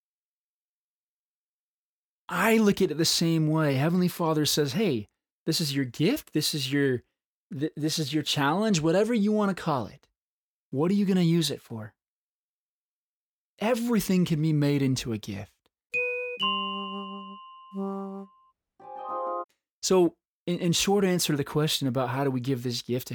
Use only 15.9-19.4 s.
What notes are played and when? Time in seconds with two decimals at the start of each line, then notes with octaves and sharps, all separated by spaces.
15.94 B4 D#7
16.40 G3 C6 F7 F#7
17.73 G3
18.79 G4 D5 G#5
18.96 C5 D#5 G5 A5
19.08 D#4 F4 G#4
19.26 D#4 D5 F5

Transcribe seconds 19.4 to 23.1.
So, in, in short answer to the question about how do we give this gift to